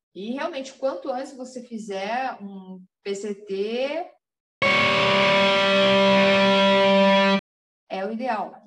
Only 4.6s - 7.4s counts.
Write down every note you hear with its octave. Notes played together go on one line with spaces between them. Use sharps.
G3 C#5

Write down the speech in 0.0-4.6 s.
E realmente, quanto antes você fizer um PCT,